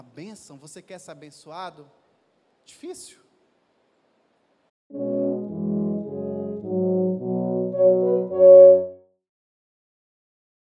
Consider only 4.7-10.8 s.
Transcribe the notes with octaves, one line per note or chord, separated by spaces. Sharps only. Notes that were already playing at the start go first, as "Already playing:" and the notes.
B2 G#3 C#4
F#2 E3 G#3
F#2 C#3 G#3 G#4
G#2 F#3
B2 F#3
B2 F#3 C#5
B4
F#2 F#3 C#5